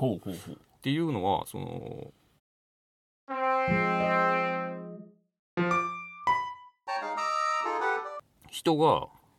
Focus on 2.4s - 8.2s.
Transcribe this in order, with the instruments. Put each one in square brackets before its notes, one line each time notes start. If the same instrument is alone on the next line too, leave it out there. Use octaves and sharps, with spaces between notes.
[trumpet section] C4
[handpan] F3 G#3
D#5
[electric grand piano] F3
D6
B5
[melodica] C#5 G5 A5 A#5
G#3 D#4 F5
D#5 A#5 D6 E6
D#4 F4 G#4 A4
G4 A4 B4 F#5
D5